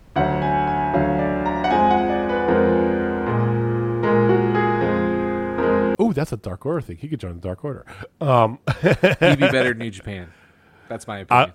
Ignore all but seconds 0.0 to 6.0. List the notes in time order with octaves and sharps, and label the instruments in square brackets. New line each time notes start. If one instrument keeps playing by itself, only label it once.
[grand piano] D2 D3 F#3 F#5
G#5
G#5
D2 D3 F#3 F5
D5
A#5
F#5
F2 F3 G#3 G#5
F#5
D5
B4
F2 F3 G#3 A#4
A#2 G#3
A#2 G#3 A#4
F#4
G#4
F2 F3 G#3
F2 F3 G#3 A#4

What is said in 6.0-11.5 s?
Oh, that's a Dark Order thing. He could join the Dark Order. Um, He'd be better than New Japan. That's my opinion.